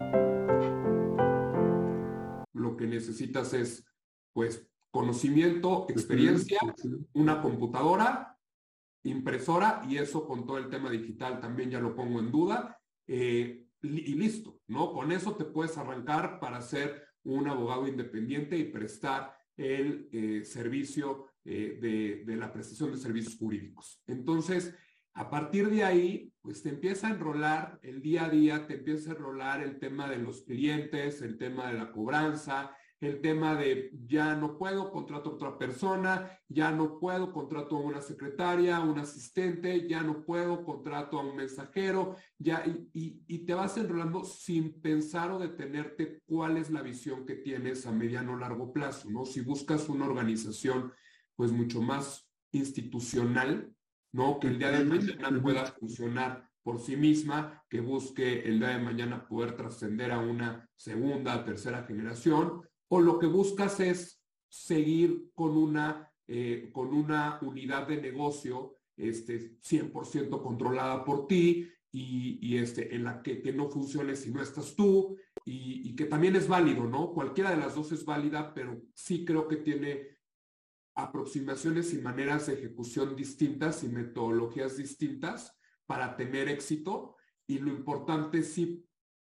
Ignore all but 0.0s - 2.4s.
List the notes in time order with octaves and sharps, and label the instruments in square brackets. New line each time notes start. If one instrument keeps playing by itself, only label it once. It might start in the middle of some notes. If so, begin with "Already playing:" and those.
Already playing: [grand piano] C3 G3 D5 F5
G3 C5 E5
C3 A4 C5
F3 A3
C3 G4 B4
F3 A3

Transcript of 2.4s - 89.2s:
lo que necesitas es pues conocimiento, experiencia, una computadora impresora y eso con todo el tema digital también ya lo pongo en duda eh, y listo, ¿no? Con eso te puedes arrancar para ser un abogado independiente y prestar el eh, servicio eh, de, de, la prestación de servicios jurídicos. Entonces, a partir de ahí, pues te empieza a enrolar el día a día, te empieza a enrolar el tema de los clientes, el tema de la cobranza, el tema de ya no puedo, contrato a otra persona, ya no puedo, contrato a una secretaria, un asistente, ya no puedo, contrato a un mensajero, ya, y, y, te vas enrolando sin pensar o detenerte cuál es la visión que tienes a mediano o largo plazo, ¿no? Si buscas una organización, pues mucho más institucional, ¿no? Que el día de mañana pueda funcionar por sí misma, que busque el día de mañana poder trascender a una segunda, tercera generación, o lo que buscas es seguir con una, eh, con una unidad de negocio este, 100% controlada por ti y, y, este, en la que, que, no funcione si no estás tú y, y, que también es válido, ¿no? Cualquiera de las dos es válida, pero sí creo que tiene aproximaciones y maneras de ejecución distintas y metodologías distintas para tener éxito y lo importante es sí